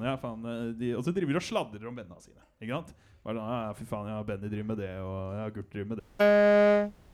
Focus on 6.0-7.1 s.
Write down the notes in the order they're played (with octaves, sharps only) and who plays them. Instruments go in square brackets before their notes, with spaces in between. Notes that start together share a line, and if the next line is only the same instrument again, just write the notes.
[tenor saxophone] G#3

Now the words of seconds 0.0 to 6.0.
Ja, faen de, Og så driver de og sladrer om vennene sine. Ikke sant? Bare sånn, ja, fy faen, ja, Benny driver med det, og ja, Gurt driver med